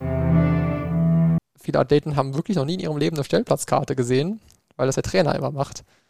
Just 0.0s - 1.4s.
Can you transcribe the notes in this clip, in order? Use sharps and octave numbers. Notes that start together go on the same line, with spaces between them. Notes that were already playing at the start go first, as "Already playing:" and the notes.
Already playing: E2 C3 E3
D3 D4
E2 E3